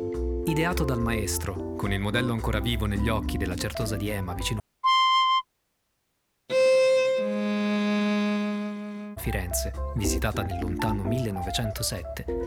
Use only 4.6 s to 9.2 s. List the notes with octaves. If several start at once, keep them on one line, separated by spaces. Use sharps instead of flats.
C6
C5
G#3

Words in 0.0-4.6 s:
Ideato dal maestro, con il modello ancora vivo negli occhi della certosa di Ema vicino